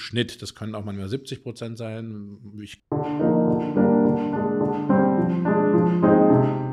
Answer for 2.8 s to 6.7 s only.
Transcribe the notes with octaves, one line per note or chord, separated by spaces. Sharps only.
D3
F3 A#3 D#4
D3
G3 A#3 D4
D3
G#3 D4
D3
G3 C4
F3
G#3 D4
F3
G#3 C4 D#4
C3